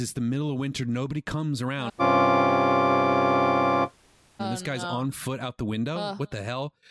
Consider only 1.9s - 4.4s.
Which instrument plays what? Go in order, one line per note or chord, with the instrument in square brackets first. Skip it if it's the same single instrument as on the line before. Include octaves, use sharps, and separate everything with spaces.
[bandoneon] G2 C3 C#4 F4 D6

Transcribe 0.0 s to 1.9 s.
It's the middle of winter. Nobody comes around.